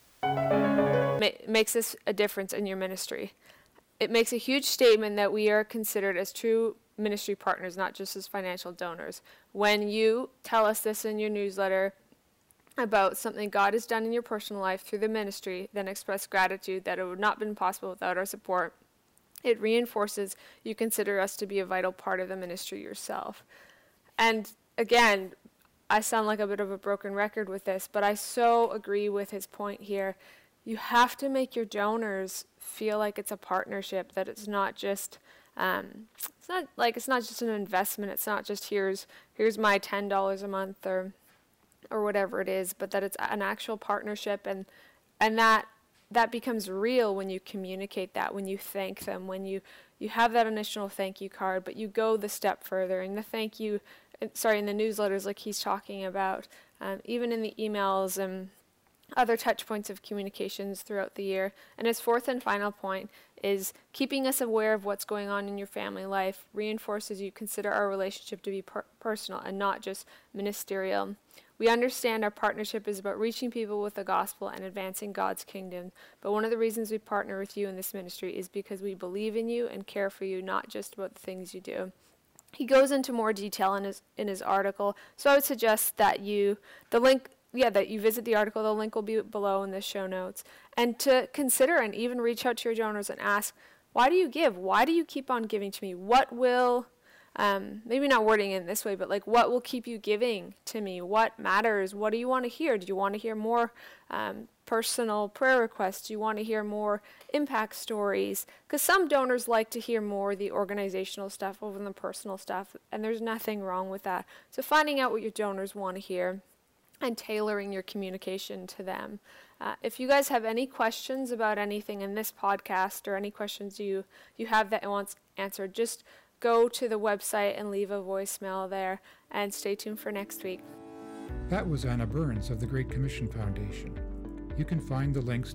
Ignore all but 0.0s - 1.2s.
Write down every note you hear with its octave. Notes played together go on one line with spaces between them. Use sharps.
C#3 F#5
E5
G#3 C#4 D5
C#5
C#3 D5
C#5
B4
C#5